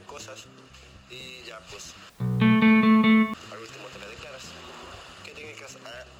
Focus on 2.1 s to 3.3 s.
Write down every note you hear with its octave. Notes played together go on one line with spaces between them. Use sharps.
B1
A3
A3
A3
A3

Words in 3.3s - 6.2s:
al último te la declaras. ¿Qué técnicas ha-